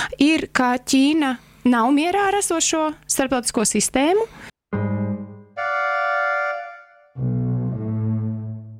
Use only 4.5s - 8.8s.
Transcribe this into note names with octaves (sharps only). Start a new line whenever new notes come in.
G#2 G3 G#3
D5 F5 F#5
B1
A2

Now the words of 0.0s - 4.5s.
ir, ka Ķīna nav mierā ar esošo starptautisko sistēmu,